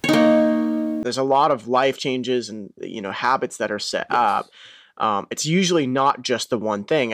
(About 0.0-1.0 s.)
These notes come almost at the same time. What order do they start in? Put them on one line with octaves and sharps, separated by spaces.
C#5 D#4 A#3